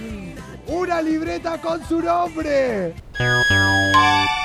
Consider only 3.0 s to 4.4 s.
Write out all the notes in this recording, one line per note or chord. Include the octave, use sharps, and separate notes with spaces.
B2 G#6
G2
F#5 A5 C6 D6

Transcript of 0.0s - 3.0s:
Una libreta con su nombre.